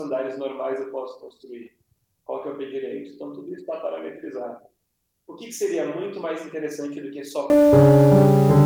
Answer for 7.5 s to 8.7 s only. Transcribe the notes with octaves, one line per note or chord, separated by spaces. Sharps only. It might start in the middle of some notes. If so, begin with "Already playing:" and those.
Already playing: D4
C#3
G3
D3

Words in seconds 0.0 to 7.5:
andares normais eu posso construir? Qual que é o pé direito? Então, tudo isso está parametrizado. O que, que, seria muito mais interessante do que só